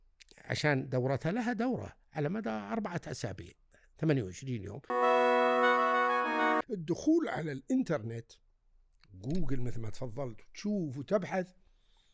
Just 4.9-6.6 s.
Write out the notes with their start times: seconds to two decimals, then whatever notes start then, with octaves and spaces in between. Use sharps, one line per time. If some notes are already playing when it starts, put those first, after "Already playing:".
Already playing: B3 F#4
5.02 E5
5.62 F#5
5.78 E5
5.93 F#5
6.09 G#5
6.23 A#3 D#4 F#4 G#5
6.38 F#5